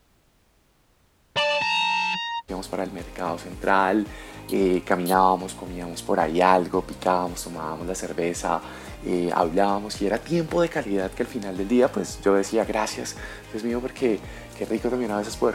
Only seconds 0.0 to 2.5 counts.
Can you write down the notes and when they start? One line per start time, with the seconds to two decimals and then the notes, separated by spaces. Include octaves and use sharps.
1.37 F#3 D5 A5
1.62 A#5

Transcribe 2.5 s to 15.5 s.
íbamos para el mercado central, eh, caminábamos, comíamos por ahí algo, picábamos, tomábamos la cerveza, eh, hablábamos y era tiempo de calidad que al final del día pues yo decía gracias Dios mío porque qué rico también a veces poder